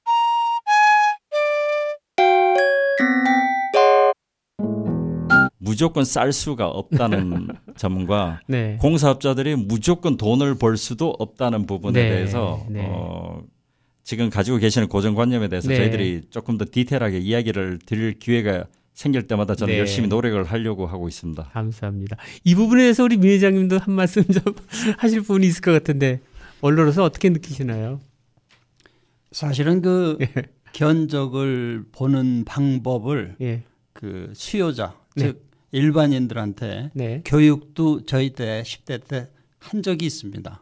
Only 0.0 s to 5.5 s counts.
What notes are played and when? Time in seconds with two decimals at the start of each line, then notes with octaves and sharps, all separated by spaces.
0.06 A#5
0.66 G#5
1.32 D5
2.18 F#4 F5 G5 D7
2.56 C#5 G#6
2.98 B3 C4 A#6 B6
3.26 G5 B6
3.74 G#4 C#5 D#5 F#5 C6
4.59 A2 G#3
4.86 E1 E2
5.30 C2 C3 G5 F6